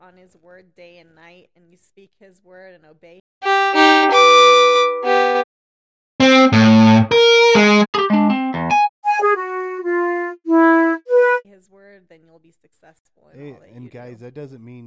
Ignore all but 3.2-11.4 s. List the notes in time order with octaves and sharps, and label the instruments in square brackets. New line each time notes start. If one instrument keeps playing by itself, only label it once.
[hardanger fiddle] G4
D#4 G4
B4 D6
B3 G4
[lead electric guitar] C4
A2
A#4
G#3
G4 G#4
G#3 D4
C4
E2
G#5
[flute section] G#5
G#4
F#4
F4
E4
B4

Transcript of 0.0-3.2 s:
on his word day and night and you speak his word and obey